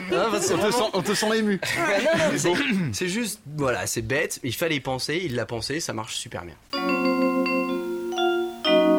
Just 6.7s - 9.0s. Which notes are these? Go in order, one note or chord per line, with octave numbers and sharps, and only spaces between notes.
F#3 A#3 C#4 F4 C#5
C4 C5
C4 C5
C4 C5
C4 C5
A#3 F4
F#5
F4 F5
F#3 A#3 C#4 D#4 F#4 D#5